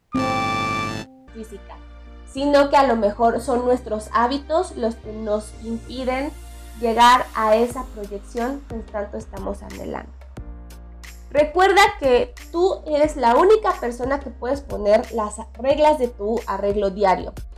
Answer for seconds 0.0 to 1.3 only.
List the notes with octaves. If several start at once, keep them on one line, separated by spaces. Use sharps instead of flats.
G1 A2 C4 A5 D6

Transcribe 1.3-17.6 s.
física, sino que a lo mejor son nuestros hábitos los que nos impiden llegar a esa proyección que tanto estamos anhelando. Recuerda que tú eres la única persona que puedes poner las reglas de tu arreglo diario.